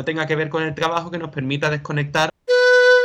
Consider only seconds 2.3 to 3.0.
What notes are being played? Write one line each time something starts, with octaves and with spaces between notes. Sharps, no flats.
B4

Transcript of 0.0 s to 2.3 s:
tenga que ver con el trabajo que nos permita desconectar